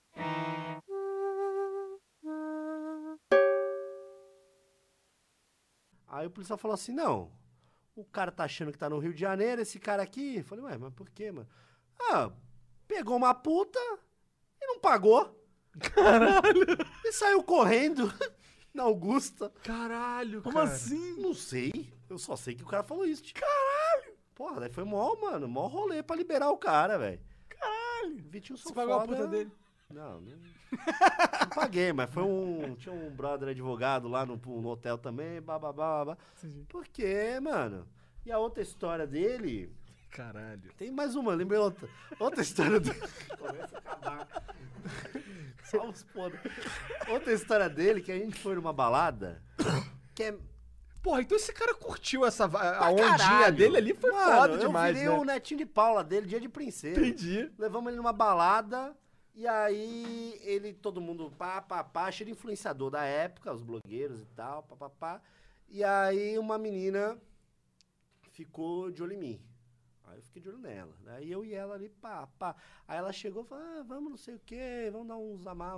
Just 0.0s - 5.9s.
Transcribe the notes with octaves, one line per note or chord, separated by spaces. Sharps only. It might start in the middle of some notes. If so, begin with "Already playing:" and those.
D#3 E3 D#4 E4
G4
D#4
G4 C#5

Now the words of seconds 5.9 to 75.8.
Aí o policial falou assim, não, o cara tá achando que tá no Rio de Janeiro, esse cara aqui. Falei, ué, mas por quê, mano? Ah, pegou uma puta e não pagou. Caralho! E saiu correndo na Augusta. Caralho, Como cara. assim? Não sei. Eu só sei que o cara falou isso. Caralho! Porra, daí foi mó, mano, mó rolê pra liberar o cara, velho. Caralho. Vitinho Você pagou a puta dele? Não, não, não paguei, mas foi um. Tinha um brother advogado lá no, no hotel também, bababá. babá. Porque, mano. E a outra história dele. Caralho. Tem mais uma, lembrei outra. Outra história dele. Começa a acabar. Só os podres. Outra história dele que a gente foi numa balada. Que é. Porra, então esse cara curtiu essa. A ondinha caralho. dele ali foi Mano, foda demais, Eu virei né? o netinho de Paula dele, dia de princesa. Entendi. Levamos ele numa balada. E aí, ele, todo mundo, pá, pá, pá, cheio de influenciador da época, os blogueiros e tal, pá, pá, pá. E aí, uma menina ficou de olho em mim. Aí eu fiquei de olho nela. Aí eu e ela ali, pá, pá. Aí ela chegou e falou, ah, vamos não sei o quê, vamos dar uns amar,